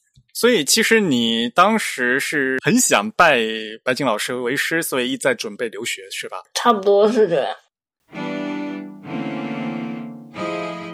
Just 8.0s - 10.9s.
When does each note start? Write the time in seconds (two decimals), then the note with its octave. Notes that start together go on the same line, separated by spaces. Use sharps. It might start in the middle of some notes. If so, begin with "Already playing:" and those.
8.11 E3 G3 B3 D4
9.06 D3 E3 A3 A#3 C4 C#4
10.35 F3 A3 E4 G#4 D#5